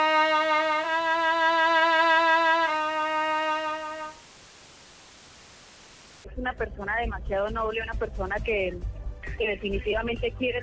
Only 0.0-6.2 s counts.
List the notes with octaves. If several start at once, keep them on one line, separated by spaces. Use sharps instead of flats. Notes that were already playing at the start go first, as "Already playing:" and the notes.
Already playing: D#4
E4
D#4